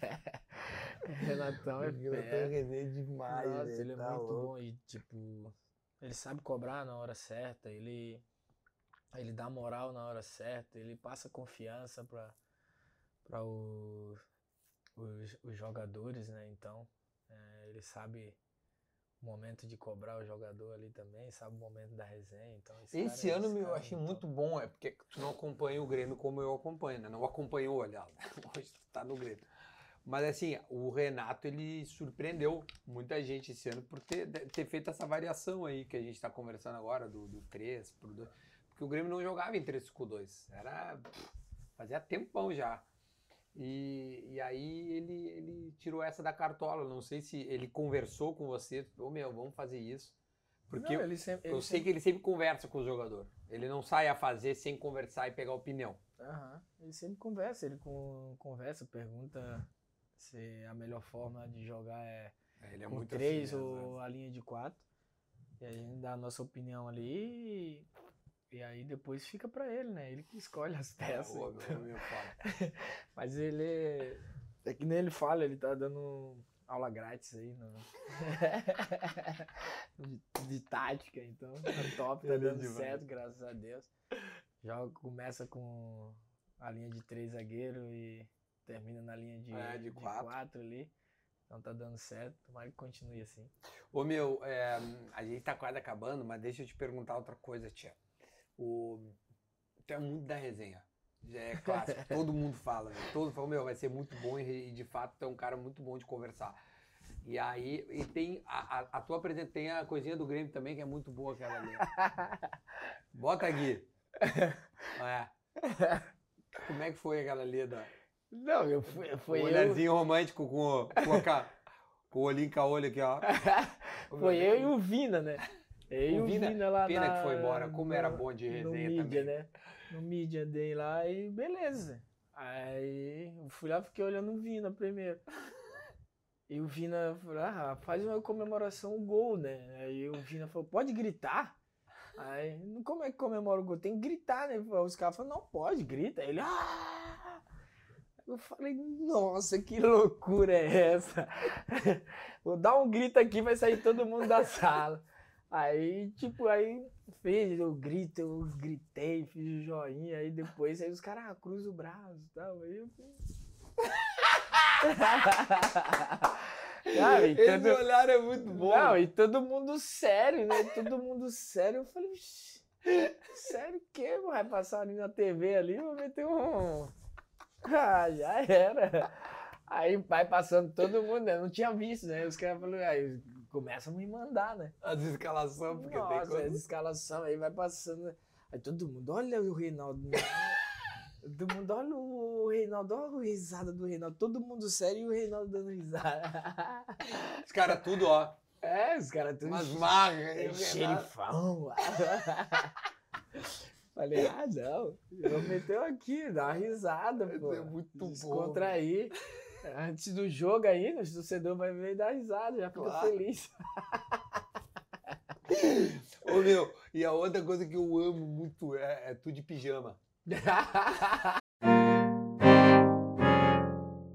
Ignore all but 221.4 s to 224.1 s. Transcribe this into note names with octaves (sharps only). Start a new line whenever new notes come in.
A#2 G3 A#3 F4 A#4
G#2 D#3 G3 C4 G4
F2 C3 G3 C#4 G#4